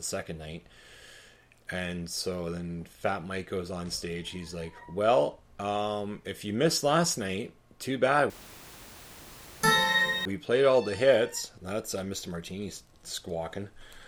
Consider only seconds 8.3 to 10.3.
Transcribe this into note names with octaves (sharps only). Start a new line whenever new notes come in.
F#3 A4 C5 A#6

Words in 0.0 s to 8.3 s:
second night. And so then Fat Mike goes on stage. He's like, "Well, um, if you missed last night, too bad.